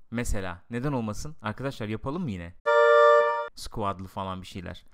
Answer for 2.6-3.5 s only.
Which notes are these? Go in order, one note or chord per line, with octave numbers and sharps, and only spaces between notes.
A#4 D5